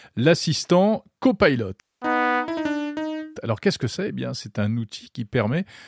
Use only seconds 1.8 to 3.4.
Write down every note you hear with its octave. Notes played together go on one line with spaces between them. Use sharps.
B3 D#4
E4
D#4
D4
D#4